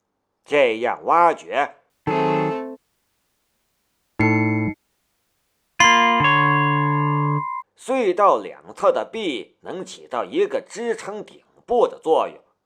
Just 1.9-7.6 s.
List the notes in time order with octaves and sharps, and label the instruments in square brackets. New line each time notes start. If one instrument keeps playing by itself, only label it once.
[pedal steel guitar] D#3 F#3 G#4 [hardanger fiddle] A3 C4 [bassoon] A4
[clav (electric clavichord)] A2 A4 [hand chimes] D#4 C7 C#7
[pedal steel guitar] A#3 F4 [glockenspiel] B5 C6 C7
[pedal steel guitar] D3 C#5